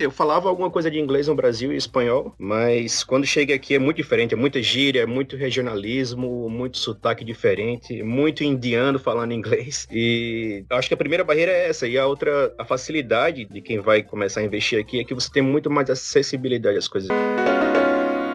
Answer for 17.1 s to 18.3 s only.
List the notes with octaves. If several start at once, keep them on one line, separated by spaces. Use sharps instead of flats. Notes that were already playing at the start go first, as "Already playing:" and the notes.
Already playing: G#3 B3
F#4
C#4 F4
D#4 F#4
C#4 F4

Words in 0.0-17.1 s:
Eu falava alguma coisa de inglês no Brasil e espanhol, mas quando cheguei aqui é muito diferente, é muita gíria, é muito regionalismo, muito sotaque diferente, muito indiano falando inglês. E eu acho que a primeira barreira é essa, e a outra, a facilidade de quem vai começar a investir aqui é que você tem muito mais acessibilidade às coisas